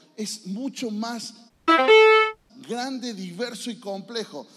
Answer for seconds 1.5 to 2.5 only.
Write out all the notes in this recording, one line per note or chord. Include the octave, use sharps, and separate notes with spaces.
E4
C4
A4